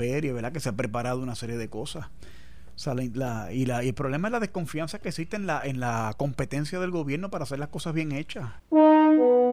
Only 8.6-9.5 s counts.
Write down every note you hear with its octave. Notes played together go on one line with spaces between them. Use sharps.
D#4
B3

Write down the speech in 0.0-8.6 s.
¿verdad? Que se ha preparado una serie de cosas. O sea, la- y, la- y el problema es la desconfianza que existe en la, en la competencia del gobierno para hacer las cosas bien hechas.